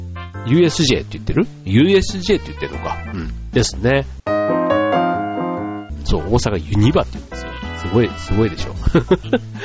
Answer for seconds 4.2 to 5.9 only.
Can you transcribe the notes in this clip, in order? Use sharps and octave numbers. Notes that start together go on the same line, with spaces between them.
G#2 D#5
F3 C4 D#4
G#2 C#5
F3 C4 D#4 F5
G#2
F3 C4 D#4
G#2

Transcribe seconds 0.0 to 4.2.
USJ って言ってる ?USJ って言ってるのか。うん。ですね。